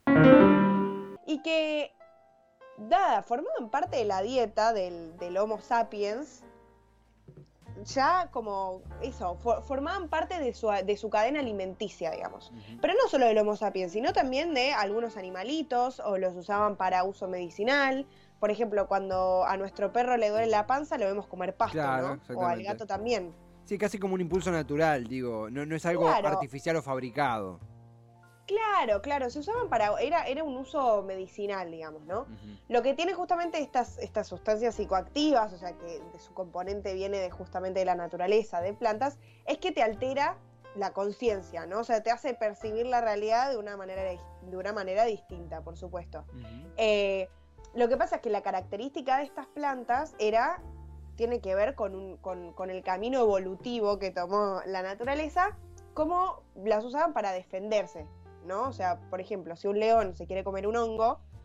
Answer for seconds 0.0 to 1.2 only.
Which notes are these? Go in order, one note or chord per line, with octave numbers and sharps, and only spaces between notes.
C#4
D#3
C4
D4
G3